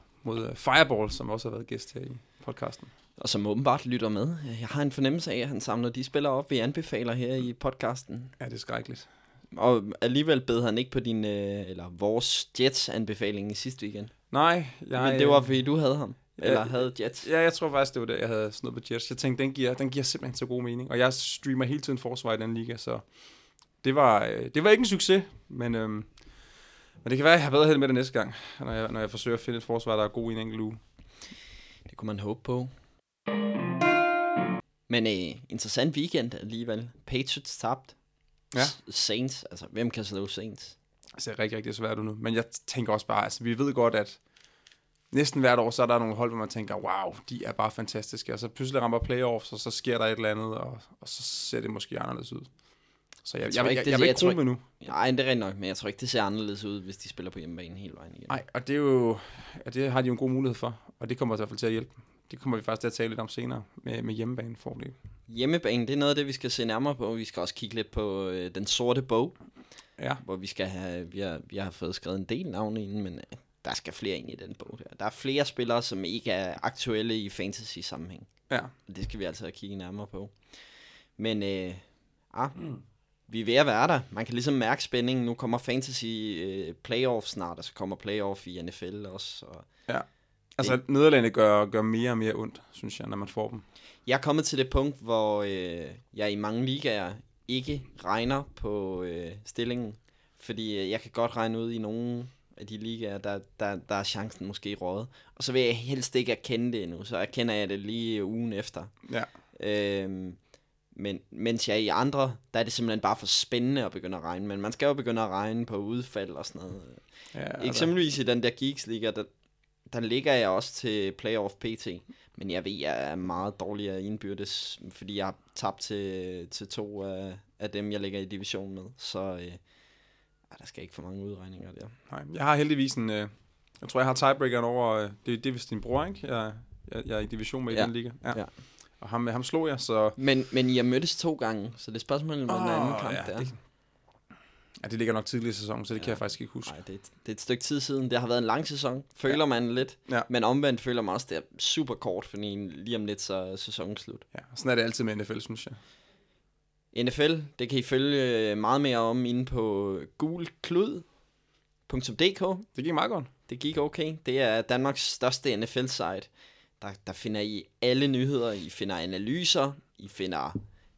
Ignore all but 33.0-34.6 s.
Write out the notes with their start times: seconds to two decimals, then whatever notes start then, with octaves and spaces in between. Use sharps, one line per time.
33.27 G#3 A#4 D5
33.54 A2 C3 F3
33.81 D#4 F4
34.36 A#2 D3 F#3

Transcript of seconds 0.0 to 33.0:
mod uh, Fireball, som også har været gæst her i podcasten. Og som åbenbart lytter med. Jeg har en fornemmelse af, at han samler de spillere op, vi anbefaler her i podcasten. Ja, det er skrækkeligt. Og alligevel bed han ikke på din, øh, eller vores Jets anbefaling i sidste weekend. Nej, jeg... Men det var fordi du havde ham. Ja, Eller havde Jets. Ja, jeg tror faktisk, det var det, jeg havde på Jets. Jeg tænkte, den giver, den giver simpelthen så god mening. Og jeg streamer hele tiden forsvar i den liga, så det var, øh, det var ikke en succes, men, øhm, men det kan være, at jeg har bedre held med det næste gang, når jeg, når jeg forsøger at finde et forsvar, der er god i en enkelt uge. Det kunne man håbe på.